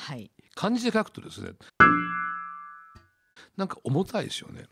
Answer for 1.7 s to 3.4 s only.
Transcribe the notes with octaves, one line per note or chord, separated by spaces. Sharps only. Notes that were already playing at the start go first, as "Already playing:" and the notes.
D6 E6 F#6 G#6 C7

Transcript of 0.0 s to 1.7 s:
はい、漢字で書くとですね